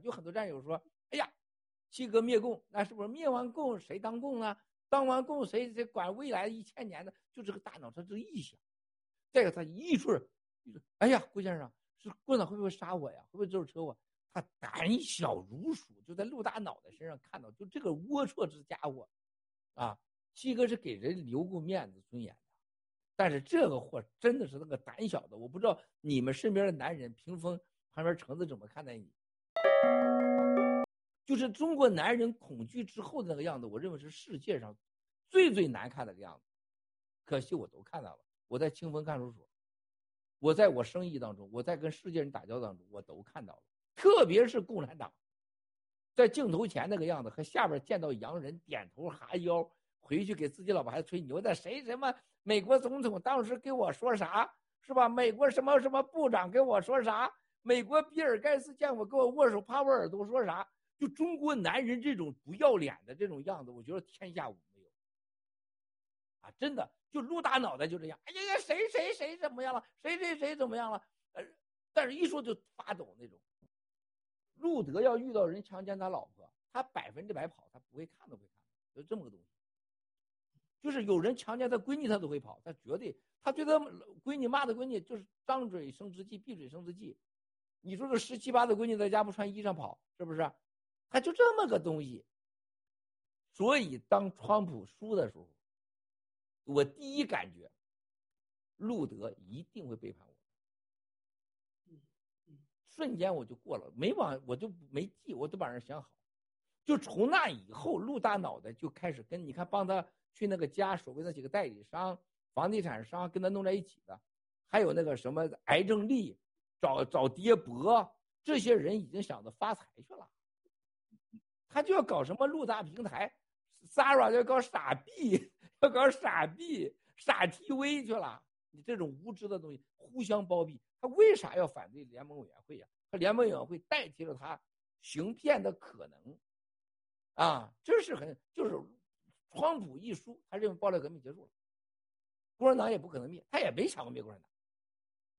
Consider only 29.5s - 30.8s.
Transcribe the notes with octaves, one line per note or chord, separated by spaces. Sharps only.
E5
G4 C#5 D#5
B3
B3
B3
B3
G4